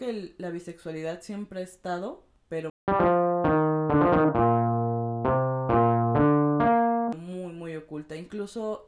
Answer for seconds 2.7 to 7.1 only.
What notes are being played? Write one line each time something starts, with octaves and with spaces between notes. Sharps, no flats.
G3
F3
D#3
D3
F3
D#3
A#2
C3
A#2
D3
A#3